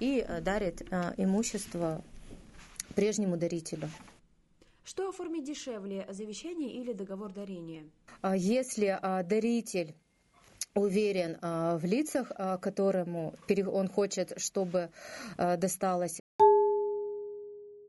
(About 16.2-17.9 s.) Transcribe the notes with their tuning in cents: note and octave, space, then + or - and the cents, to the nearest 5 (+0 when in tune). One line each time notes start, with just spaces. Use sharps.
G#4 -15 A5 -25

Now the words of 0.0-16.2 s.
и э, дарит э, имущество прежнему дарителю. Что оформить дешевле, завещание или договор дарения? А если а, даритель уверен а, в лицах, а, которому он хочет, чтобы а, досталось